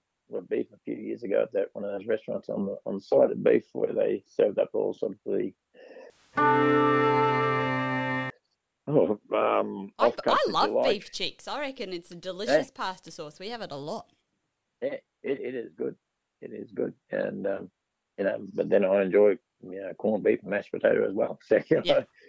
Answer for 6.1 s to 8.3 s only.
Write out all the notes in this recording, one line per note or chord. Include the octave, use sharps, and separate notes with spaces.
C3 C4 D4 A4